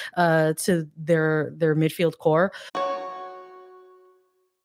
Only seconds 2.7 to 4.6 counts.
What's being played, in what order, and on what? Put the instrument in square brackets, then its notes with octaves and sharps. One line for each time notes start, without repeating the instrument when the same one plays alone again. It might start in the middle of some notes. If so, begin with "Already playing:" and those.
[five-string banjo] F#4 C#5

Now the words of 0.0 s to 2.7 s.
uh, to their their midfield core,